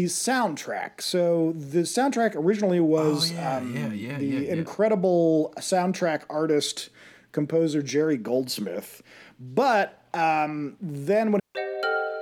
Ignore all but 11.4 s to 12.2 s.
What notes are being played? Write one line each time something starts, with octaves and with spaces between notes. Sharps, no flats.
G4 C5 D#5 F#5
A4 C5 D#5 G5 F6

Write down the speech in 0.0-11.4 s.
soundtrack. So the soundtrack originally was um, Oh, yeah, the yeah, yeah. incredible soundtrack artist, composer Jerry Goldsmith. But um, then when